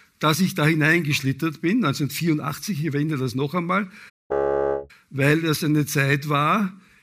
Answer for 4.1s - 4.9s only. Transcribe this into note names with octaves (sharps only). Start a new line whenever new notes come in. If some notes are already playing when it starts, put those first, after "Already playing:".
C#2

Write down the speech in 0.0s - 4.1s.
dass ich da hineingeschlittert bin, 1984, ich erwähne das noch einmal,